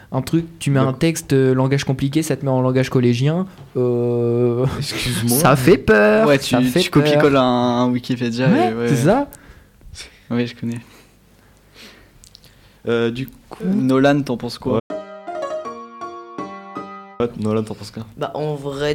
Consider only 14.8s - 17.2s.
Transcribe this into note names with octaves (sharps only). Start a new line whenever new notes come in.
G3 D#5
F4 F5
D#5
C#5
D#5
A#3 C#6
F4 C#6
G3 C#6
G3 D#6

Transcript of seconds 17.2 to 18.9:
Ouais, Nolan, t'en penses quoi? Bah, en vrai,